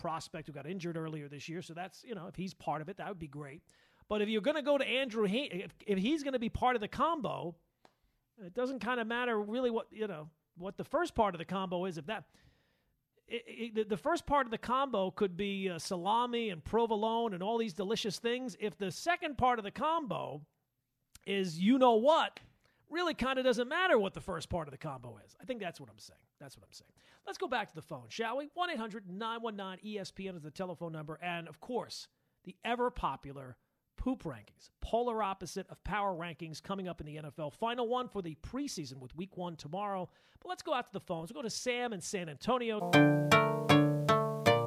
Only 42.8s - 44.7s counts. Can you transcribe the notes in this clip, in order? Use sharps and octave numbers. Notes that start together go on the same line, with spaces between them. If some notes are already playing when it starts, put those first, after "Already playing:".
Already playing: F3 A#3
D3 G5
A3 A#4
D3 C#5
A3
A#2 D5